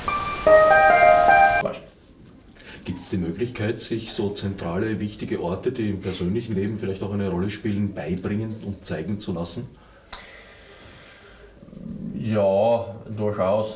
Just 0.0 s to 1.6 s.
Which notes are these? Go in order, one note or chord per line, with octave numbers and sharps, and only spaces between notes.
D6
D#5
G5
F5
D#5
G5